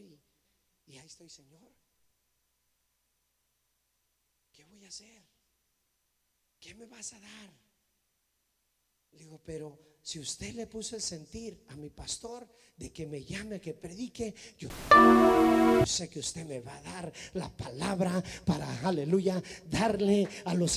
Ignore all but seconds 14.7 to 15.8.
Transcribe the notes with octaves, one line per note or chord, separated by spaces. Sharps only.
A#3 E4 F#4 D5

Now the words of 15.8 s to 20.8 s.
sé que usted me va a dar la palabra para, aleluya, darle a los